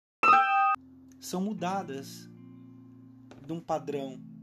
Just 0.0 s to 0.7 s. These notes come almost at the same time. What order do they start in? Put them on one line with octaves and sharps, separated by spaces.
E6 D#6 G5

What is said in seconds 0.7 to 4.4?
são mudadas de um padrão